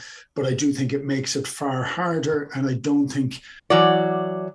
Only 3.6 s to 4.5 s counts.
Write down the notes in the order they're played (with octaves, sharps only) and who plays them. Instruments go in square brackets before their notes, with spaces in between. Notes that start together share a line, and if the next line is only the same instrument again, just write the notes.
[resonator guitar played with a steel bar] E3 F#3 D5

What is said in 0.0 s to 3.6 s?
But I do think it makes it far harder. And I don't think